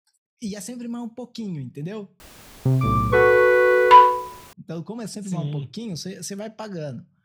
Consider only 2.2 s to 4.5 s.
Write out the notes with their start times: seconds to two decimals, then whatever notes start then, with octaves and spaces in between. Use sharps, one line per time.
2.65 C3
2.81 B1 A2 D6
3.12 F#4 A4 B4 C#6
3.91 B5